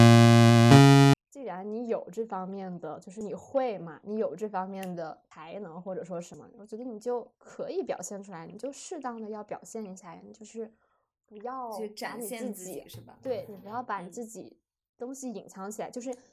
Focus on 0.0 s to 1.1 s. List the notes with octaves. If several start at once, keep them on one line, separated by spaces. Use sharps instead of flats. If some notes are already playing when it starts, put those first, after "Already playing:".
Already playing: A#2
C#3